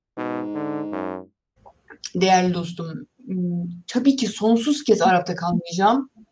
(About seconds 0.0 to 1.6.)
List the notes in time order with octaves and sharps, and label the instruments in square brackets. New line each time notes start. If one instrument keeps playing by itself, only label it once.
[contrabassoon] G#2 [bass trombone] B2
[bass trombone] D3
F#2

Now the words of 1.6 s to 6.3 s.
değerli dostum tabii ki sonsuz kez Arap'ta kalmayacağım.